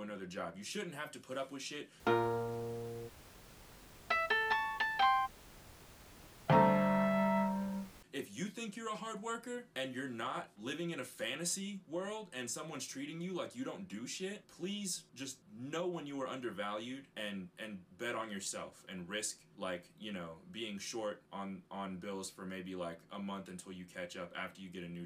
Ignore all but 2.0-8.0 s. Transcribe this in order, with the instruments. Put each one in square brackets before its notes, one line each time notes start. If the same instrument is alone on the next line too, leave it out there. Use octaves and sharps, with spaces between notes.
[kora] A#2 [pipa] F4 A#4
[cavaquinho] E5
A4
A5 C#6
A5
G5 C6
[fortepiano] D2 A3 A4 [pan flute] G3 [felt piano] C5 A#5 [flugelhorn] E5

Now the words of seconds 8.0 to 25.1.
If you think you're a hard worker and you're not living in a fantasy world and someone's treating you like you don't do shit, please just know when you are undervalued and and bet on yourself and risk like you know being short on on bills for maybe like a month until you catch up after you get a new